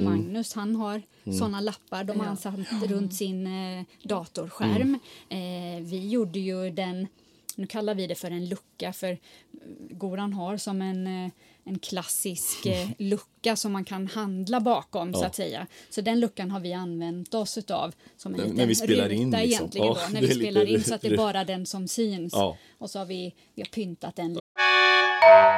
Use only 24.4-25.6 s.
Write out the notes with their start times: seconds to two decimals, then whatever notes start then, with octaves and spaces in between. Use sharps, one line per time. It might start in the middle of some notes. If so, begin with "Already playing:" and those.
24.58 F#4 D5 G#5
25.22 G2 E5 A#5